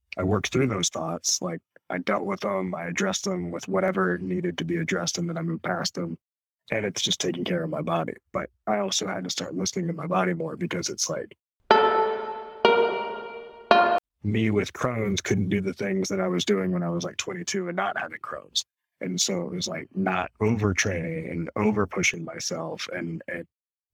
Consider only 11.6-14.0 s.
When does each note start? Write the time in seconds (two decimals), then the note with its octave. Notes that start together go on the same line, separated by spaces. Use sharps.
11.71 A4
12.65 A#4
13.71 F4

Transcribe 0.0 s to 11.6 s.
I worked through those thoughts. Like I dealt with them, I addressed them with whatever needed to be addressed, and then I moved past them. And it's just taking care of my body. But I also had to start listening to my body more because it's like